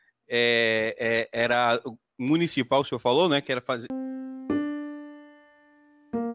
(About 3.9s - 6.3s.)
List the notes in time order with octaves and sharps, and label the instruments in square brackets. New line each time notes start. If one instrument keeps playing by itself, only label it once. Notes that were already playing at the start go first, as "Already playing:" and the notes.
Already playing: [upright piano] C4
D4
A#3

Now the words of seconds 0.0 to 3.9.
é, é, era municipal, o senhor falou, né? Que era fazer.